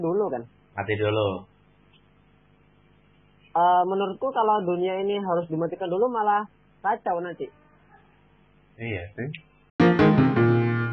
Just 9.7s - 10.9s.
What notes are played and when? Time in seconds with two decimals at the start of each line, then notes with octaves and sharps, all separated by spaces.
9.80 F3 A#3
9.99 D#3 G#3
10.18 C3
10.36 A#2